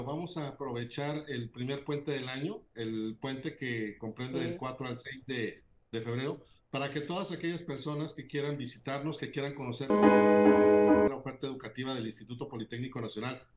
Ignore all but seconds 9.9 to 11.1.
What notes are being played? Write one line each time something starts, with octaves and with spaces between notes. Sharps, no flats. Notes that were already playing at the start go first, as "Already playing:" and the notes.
Already playing: G#3 D#4 G#4 B4
G#3 D#4 G#4 B4
G#3 D#4 G#4 B4
G#3 D#4 G#4 B4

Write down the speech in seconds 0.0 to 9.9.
Vamos a aprovechar el primer puente del año, el puente que comprende del 4 al 6 de, de febrero, para que todas aquellas personas que quieran visitarnos, que quieran conocer